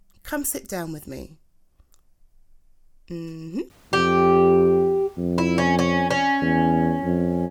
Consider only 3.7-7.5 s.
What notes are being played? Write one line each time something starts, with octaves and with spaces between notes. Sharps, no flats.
F2 G4
F2
E4
C#4
C#4
C#4
E2
F2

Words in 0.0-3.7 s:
come sit down with me. Mm-hmm.